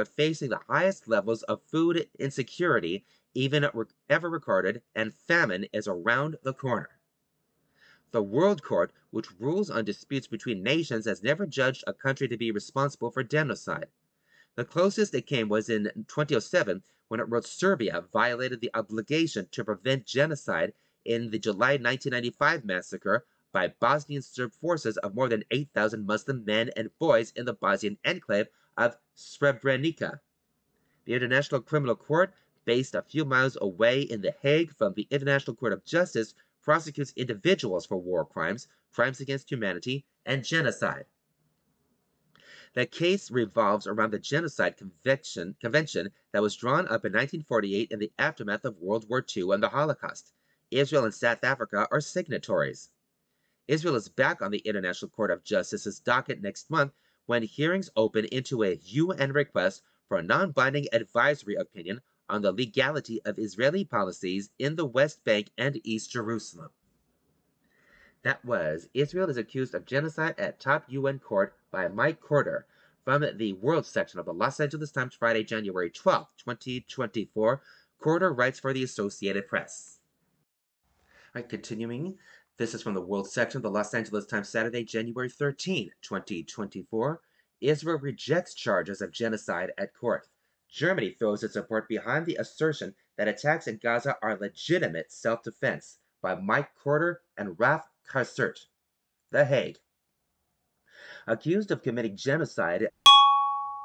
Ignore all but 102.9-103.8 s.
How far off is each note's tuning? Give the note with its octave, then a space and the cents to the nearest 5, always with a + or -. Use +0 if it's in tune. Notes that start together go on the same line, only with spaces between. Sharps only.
G#5 +0 C#6 +10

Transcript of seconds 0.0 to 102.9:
are facing the highest levels of food insecurity even ever recorded, and famine is around the corner. The World Court, which rules on disputes between nations, has never judged a country to be responsible for genocide. The closest it came was in 2007 when it wrote Serbia violated the obligation to prevent genocide in the July 1995 massacre by Bosnian Serb forces of more than 8,000 Muslim men and boys in the Bosnian enclave of Srebrenica. The International Criminal Court, based a few miles away in The Hague from the International Court of Justice, prosecutes individuals for war crimes, crimes against humanity, and genocide. The case revolves around the Genocide Convention, Convention that was drawn up in 1948 in the aftermath of World War II and the Holocaust. Israel and South Africa are signatories. Israel is back on the International Court of Justice's docket next month when hearings open into a UN request for a non binding advisory opinion on the legality of Israeli policies in the West Bank and East Jerusalem. That was Israel is accused of genocide at top UN court by Mike Corder from the World section of the Los Angeles Times, Friday, January 12, 2024. Corder writes for the Associated Press. All right, continuing this is from the World section of the Los Angeles Times, Saturday, January 13, 2024. Israel rejects charges of genocide at court. Germany throws its support behind the assertion that attacks in Gaza are legitimate self defense by Mike Corder and Raf Casert. The Hague. Accused of committing genocide